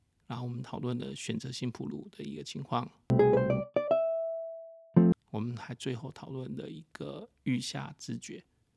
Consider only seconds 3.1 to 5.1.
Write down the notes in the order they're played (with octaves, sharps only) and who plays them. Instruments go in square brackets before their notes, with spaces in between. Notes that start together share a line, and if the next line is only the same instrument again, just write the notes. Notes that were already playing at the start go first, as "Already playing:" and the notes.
Already playing: [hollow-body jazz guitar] C2 B2 A3 C4
G#4
B4
C5
D5
D5
E5
F3 A3 C4